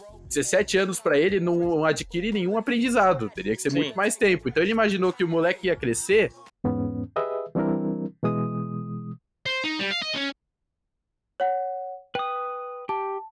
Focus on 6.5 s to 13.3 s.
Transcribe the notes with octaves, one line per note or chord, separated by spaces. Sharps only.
E2 G#2 B3 C#4
G4 G#4 B4 D#5 E5
E3 G3 C4 D4 E4 A#4
B2 E3 G#3 D#6
C5
D#4
G3
F5
D#5
C#4
C#5 F#5
B4 G5 D#6
G4 A5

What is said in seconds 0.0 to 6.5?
17 anos pra ele não adquire nenhum aprendizado, teria que ser Sim. muito mais tempo. Então ele imaginou que o moleque ia crescer